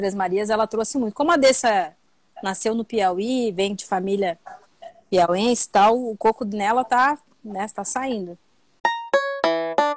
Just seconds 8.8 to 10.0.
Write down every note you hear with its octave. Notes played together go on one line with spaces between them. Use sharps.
A#5
C#5
E3
D4